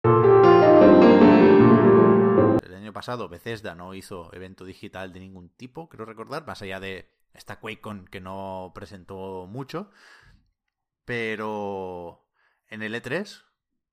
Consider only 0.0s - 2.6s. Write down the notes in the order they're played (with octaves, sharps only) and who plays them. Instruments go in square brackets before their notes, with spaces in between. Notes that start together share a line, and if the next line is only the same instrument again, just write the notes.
[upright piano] A#2 A4
G4
F3 F4
D#4
G2 C4
A#3
D3 F3 A3
G3
A#2 A#3
A3
G3
F3 A3
A2 C4